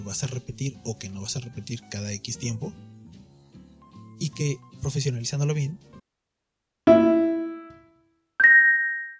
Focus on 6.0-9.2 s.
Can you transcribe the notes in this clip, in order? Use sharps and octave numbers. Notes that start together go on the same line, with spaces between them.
E4
G6 A#6